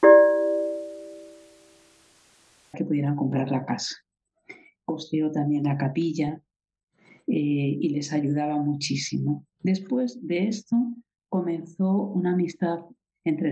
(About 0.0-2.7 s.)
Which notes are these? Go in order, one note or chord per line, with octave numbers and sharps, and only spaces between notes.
E4 G4 D5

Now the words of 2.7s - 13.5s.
que pudieran comprar la casa. Costeó también la capilla eh, y les ayudaba muchísimo. Después de esto, comenzó una amistad entre